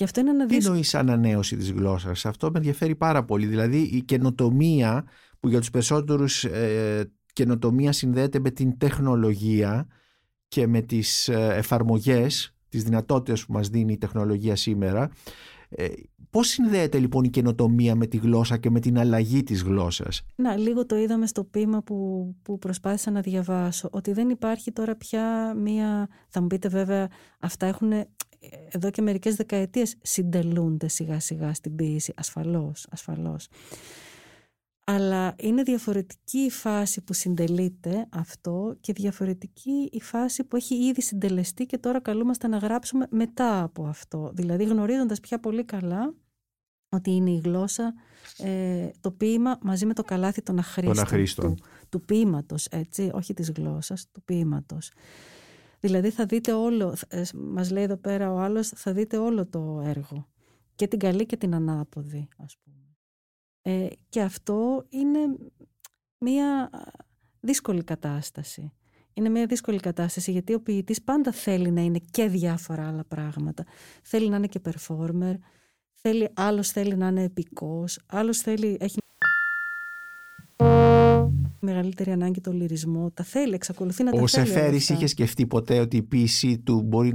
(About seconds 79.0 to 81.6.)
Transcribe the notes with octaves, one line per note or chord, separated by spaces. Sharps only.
F6 A6
F2 C#3 A#3